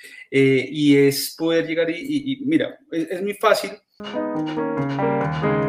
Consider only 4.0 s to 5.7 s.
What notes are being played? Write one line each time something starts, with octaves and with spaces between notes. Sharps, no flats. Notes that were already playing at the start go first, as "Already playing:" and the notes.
Already playing: G#3
B3 D#4
D#3
A#3 C#4
C#3
G3 A#3
D#2
C#3 G#3 D#4 G#4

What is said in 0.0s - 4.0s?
Eh, y es poder llegar y, mira, es, muy fácil